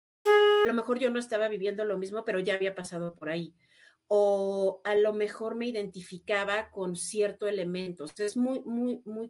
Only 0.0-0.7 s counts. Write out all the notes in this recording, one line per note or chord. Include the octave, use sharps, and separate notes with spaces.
G#4